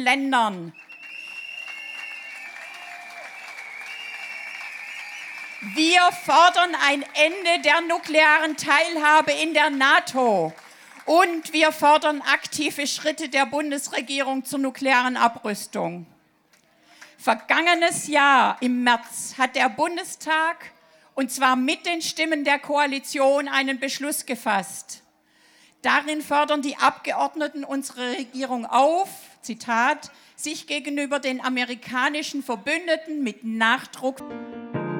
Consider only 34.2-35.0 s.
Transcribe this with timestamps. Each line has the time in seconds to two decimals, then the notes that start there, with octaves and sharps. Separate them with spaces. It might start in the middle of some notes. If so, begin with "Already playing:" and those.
Already playing: B3 D4
34.30 A#3
34.52 A#3
34.74 D3 F3 G#3 A#3 D#4 A#4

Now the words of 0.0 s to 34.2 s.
Ländern. Wir fordern ein Ende der nuklearen Teilhabe in der NATO. Und wir fordern aktive Schritte der Bundesregierung zur nuklearen Abrüstung. Vergangenes Jahr im März hat der Bundestag und zwar mit den Stimmen der Koalition einen Beschluss gefasst. Darin fordern die Abgeordneten unsere Regierung auf, Zitat, sich gegenüber den amerikanischen Verbündeten mit Nachdruck